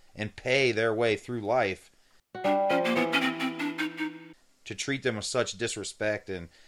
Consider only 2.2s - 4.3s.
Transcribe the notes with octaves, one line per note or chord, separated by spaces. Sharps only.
F#4
G3 D4 G4
F3 C#4 F4
A#3
E3 B3 E4
C#4
C4
C4
D4
D#4
D#4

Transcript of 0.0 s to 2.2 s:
and pay their way through life,